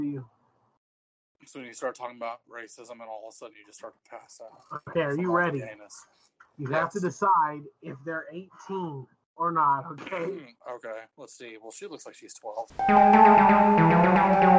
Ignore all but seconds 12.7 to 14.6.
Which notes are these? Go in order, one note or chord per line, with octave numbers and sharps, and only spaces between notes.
G5
G#3
G#5
A3 A5
G#3
G3
G#3
E3
F3
F#3
G3 G#5
G5
F#3